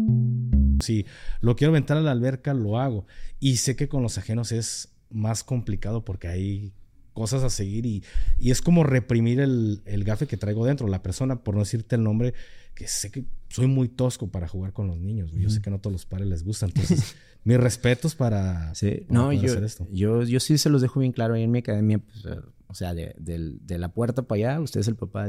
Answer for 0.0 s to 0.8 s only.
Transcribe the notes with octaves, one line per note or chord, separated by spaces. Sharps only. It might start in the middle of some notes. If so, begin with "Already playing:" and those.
Already playing: A3
B2
C#2